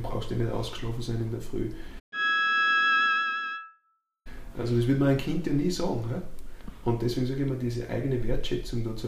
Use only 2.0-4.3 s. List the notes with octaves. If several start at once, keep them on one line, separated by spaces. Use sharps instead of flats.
E6 G#6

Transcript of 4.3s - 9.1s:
Also das wird man ein Kind ja nie sagen. Ja? Und deswegen sage ich immer, diese eigene Wertschätzung da zu